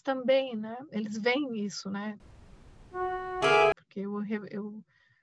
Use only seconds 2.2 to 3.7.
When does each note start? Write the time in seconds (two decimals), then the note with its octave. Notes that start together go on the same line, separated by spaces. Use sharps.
2.94 F#4
3.42 D3 A#3 G#4 E5 G#5 D6